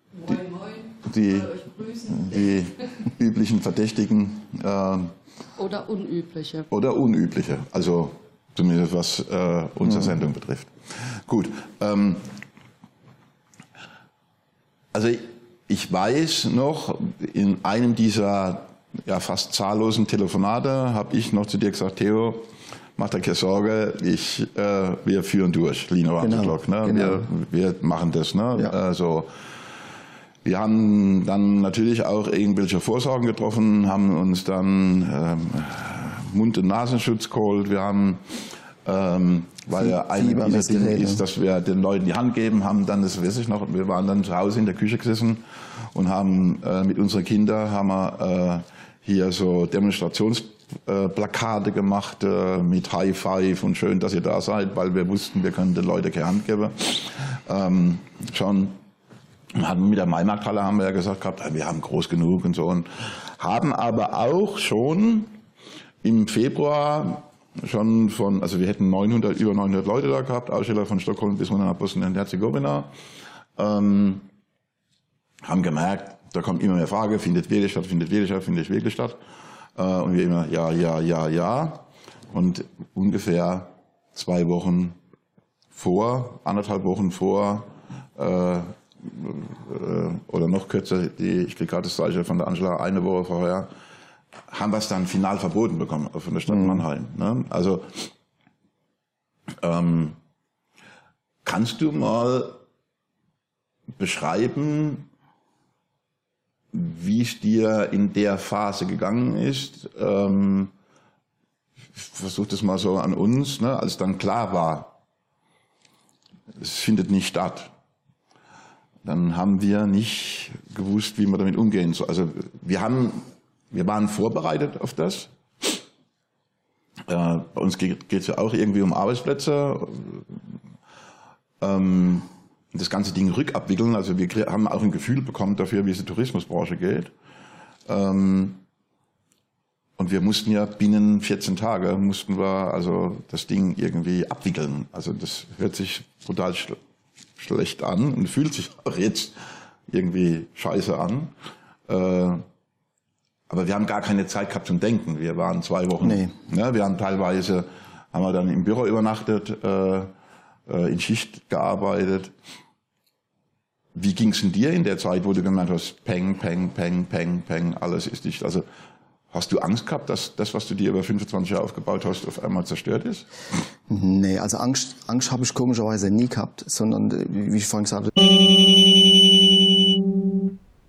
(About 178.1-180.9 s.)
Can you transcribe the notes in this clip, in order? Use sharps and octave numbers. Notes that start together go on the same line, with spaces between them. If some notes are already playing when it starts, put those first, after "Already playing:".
F#3 G3 G4 F#7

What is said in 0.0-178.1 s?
moin moin, die, die üblichen Verdächtigen. Äh, oder unübliche. Oder unübliche. Also zumindest was äh, unsere mhm. Sendung betrifft. Gut. Ähm, also ich weiß noch, in einem dieser ja, fast zahllosen Telefonate habe ich noch zu dir gesagt, Theo, mach dir keine Sorge, ich, äh, wir führen durch, Lino genau, ne? Genau. Wir, wir machen das. Ne? Ja. Also, wir haben dann natürlich auch irgendwelche Vorsorgen getroffen, haben uns dann ähm, Mund- und Nasenschutz geholt, wir haben ähm, weil ja eine dieser Dinge ist, dass wir den Leuten die Hand geben, haben dann, das weiß ich noch, wir waren dann zu Hause in der Küche gesessen und haben äh, mit unseren Kindern haben wir äh, hier so Demonstrationsplakate äh, gemacht mit High Five und schön, dass ihr da seid, weil wir wussten, wir können den Leuten keine Hand geben. Ähm, schon mit der Maimarkthalle haben wir ja gesagt gehabt, wir haben groß genug und so und haben aber auch schon im Februar schon von, also wir hätten 900, über 900 Leute da gehabt, Aussteller von Stockholm bis runter nach Bosnien-Herzegowina, ähm, haben gemerkt, da kommt immer mehr Frage, findet wirklich statt, findet wirklich statt, findet wirklich statt, äh, und wir immer, ja, ja, ja, ja, und ungefähr zwei Wochen vor, anderthalb Wochen vor, äh, äh, oder noch kürzer, die, ich kriege gerade das Zeichen von der Angela, eine Woche vorher, haben wir es dann final verboten bekommen von der Stadt mhm. Mannheim. Ne? Also ähm, kannst du mal beschreiben, wie es dir in der Phase gegangen ist? Ähm, versuch das mal so an uns, ne? als dann klar war, es findet nicht statt. Dann haben wir nicht gewusst, wie wir damit umgehen sollen. Also wir haben wir waren vorbereitet auf das. Äh, bei uns geht es ja auch irgendwie um Arbeitsplätze. Ähm, das ganze Ding rückabwickeln. Also wir haben auch ein Gefühl bekommen dafür, wie es die Tourismusbranche geht. Ähm, und wir mussten ja binnen 14 Tage mussten wir also das Ding irgendwie abwickeln. Also das hört sich brutal sch schlecht an und fühlt sich auch jetzt irgendwie scheiße an. Äh, aber wir haben gar keine Zeit gehabt zum Denken. Wir waren zwei Wochen. Nee. Ne, wir haben teilweise, haben wir dann im Büro übernachtet, äh, äh, in Schicht gearbeitet. Wie ging's denn dir in der Zeit, wo du gemeint hast, peng, peng, peng, peng, peng, alles ist dicht? Also hast du Angst gehabt, dass das, was du dir über 25 Jahre aufgebaut hast, auf einmal zerstört ist? Nee, also Angst, Angst habe ich komischerweise nie gehabt, sondern wie ich vorhin gesagt habe,